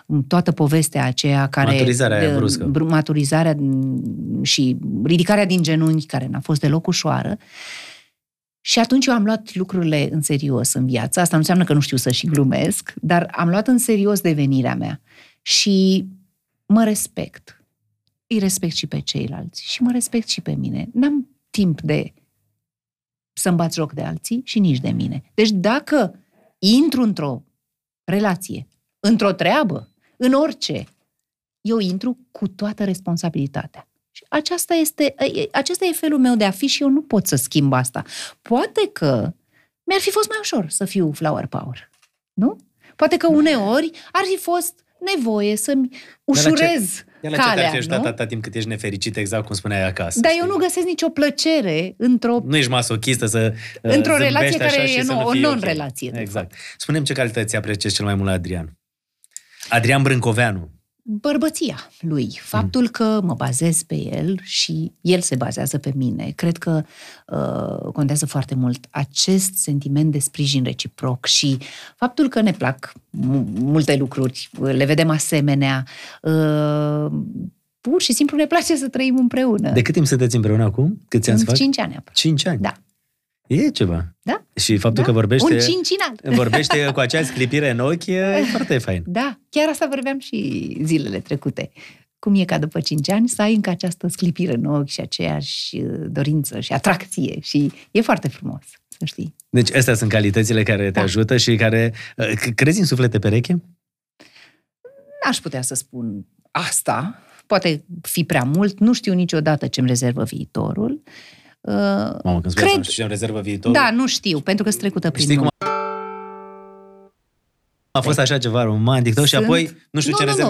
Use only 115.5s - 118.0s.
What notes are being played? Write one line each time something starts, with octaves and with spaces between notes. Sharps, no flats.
G3 A4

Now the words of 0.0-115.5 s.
toată povestea aceea care... Maturizarea de, bruscă. Maturizarea și ridicarea din genunchi, care n-a fost deloc ușoară. Și atunci eu am luat lucrurile în serios în viață. Asta nu înseamnă că nu știu să și glumesc, dar am luat în serios devenirea mea. Și mă respect. Îi respect și pe ceilalți și mă respect și pe mine. N-am timp de să-mi bat joc de alții și nici de mine. Deci dacă intru într-o relație, într-o treabă, în orice, eu intru cu toată responsabilitatea. Și aceasta este, acesta e felul meu de a fi și eu nu pot să schimb asta. Poate că mi-ar fi fost mai ușor să fiu flower power. Nu? Poate că uneori ar fi fost nevoie să-mi ușurez Dar la ce, calea. Dar la ce te atâta timp cât ești nefericit, exact cum spuneai acasă? Dar eu nu găsesc nicio plăcere într-o... Nu ești masochistă să Într-o relație care e nu, o non-relație. Okay. Exact. Spunem ce calități apreciezi cel mai mult la Adrian. Adrian Brâncoveanu bărbăția lui, faptul că mă bazez pe el și el se bazează pe mine. Cred că uh, contează foarte mult acest sentiment de sprijin reciproc și faptul că ne plac multe lucruri, le vedem asemenea. Uh, pur și simplu ne place să trăim împreună. De cât timp sunteți împreună acum? Câți ani 5 ani. 5 ani? Da. E ceva. Da. Și faptul da. că vorbește... Un cincinat. Vorbește cu acea sclipire în ochi, e foarte fain. Da, chiar asta vorbeam și zilele trecute. Cum e ca după cinci ani să ai încă această sclipire în ochi și aceeași uh, dorință și atracție și e foarte frumos, să știi. Deci astea sunt calitățile care te da. ajută și care... Uh, crezi în suflete pereche? N-aș putea să spun asta, poate fi prea mult, nu știu niciodată ce-mi rezervă viitorul. Mamă, când cred... să în rezervă viitorul. Da, nu știu, pentru că sunt trecută prin Știi multe.